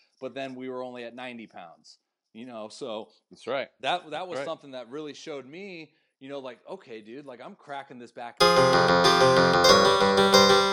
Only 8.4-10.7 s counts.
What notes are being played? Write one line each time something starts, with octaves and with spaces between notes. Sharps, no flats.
F3 G#4
C3
F2
F2
F3 G4
C3
F2
F2
C5
G2 C#5
G3
G2
G3
G2 C5
G3